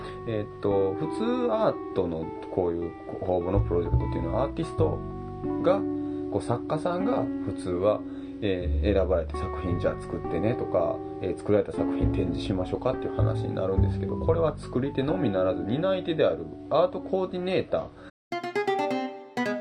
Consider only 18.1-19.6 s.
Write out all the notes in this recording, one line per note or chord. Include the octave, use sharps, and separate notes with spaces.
F4
F4
G#4
G4
D4
C4
B3
G#3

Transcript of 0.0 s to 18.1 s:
えーっと、普通アートのこういう公募のプロジェクトっていうのはアーティストが、こう作家さんが普通は、えー選ばれて作品じゃあ作ってねとか、えー作られた作品展示しましょうかっていう話になるんですけど、これは作り手のみならず担い手であるアートコーディネーター